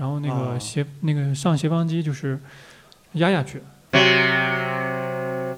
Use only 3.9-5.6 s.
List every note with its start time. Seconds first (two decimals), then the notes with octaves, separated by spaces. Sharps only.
3.93 C3 F#3